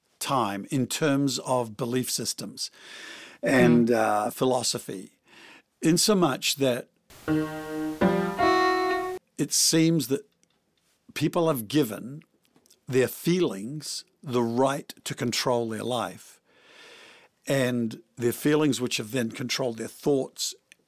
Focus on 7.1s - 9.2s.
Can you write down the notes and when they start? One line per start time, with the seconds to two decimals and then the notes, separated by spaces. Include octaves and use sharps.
7.28 D#3
8.01 F3 G3
8.39 E4 F#4 F5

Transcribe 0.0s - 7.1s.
time in terms of belief systems and mm. uh, philosophy, in so much that